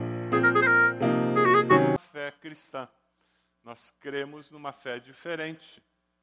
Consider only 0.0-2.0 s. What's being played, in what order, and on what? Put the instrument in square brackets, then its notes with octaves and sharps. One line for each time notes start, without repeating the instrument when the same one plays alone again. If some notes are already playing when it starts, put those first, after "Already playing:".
Already playing: [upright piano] A#1 A#2 F3
[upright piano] A#2 F3 C4 [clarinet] G#4
[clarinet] A#4
G#4
C5
A#4
[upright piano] C3 F3 A#3 D#4
[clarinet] G#4
F#4
G#4
[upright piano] C3 D#3 F#3 C#4 [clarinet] F#4